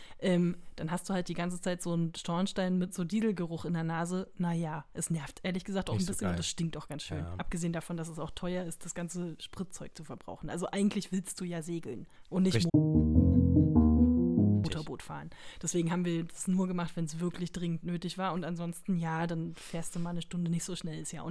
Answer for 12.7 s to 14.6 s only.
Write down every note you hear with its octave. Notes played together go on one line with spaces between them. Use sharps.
D#3
D#2
F1
F1
D#3
D#2
B3
F3
G#2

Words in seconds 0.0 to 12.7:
ähm, dann hast du halt die ganze Zeit so einen Schornstein mit so Dieselgeruch in der Nase. Naja, es nervt ehrlich gesagt auch Nicht ein bisschen so und das stinkt auch ganz schön. Ja. Abgesehen davon, dass es auch teuer ist, das ganze Spritzeug zu verbrauchen. Also eigentlich willst du ja segeln und nicht Richtig.